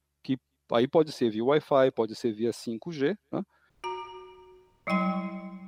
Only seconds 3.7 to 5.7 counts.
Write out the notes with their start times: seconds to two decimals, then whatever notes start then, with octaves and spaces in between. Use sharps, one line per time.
3.84 F#4 A#5
4.87 F#3 G3 E4 G5 C6